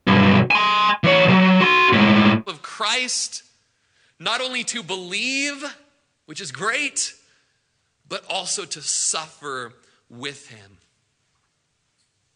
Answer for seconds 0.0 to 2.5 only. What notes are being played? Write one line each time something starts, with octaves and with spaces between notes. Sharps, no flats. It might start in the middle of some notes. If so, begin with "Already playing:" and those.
B1 G2
G#5 C6
E3 C#5
B1 F#3
F#4 C6
A2 G#3